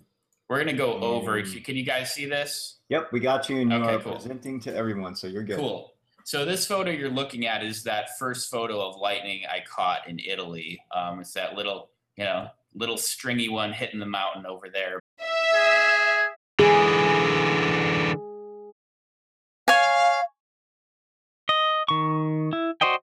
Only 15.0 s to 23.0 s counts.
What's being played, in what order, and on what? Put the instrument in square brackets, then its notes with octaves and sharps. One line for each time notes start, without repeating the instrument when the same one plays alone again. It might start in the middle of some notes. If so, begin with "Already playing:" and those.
[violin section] E5
[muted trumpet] G#4
[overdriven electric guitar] D3 E3 [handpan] G#4
[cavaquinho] C#5 G#5 [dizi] F5
[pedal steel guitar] D#5
D#3 C#6
E4
F#4 C5 D5 D#5 G5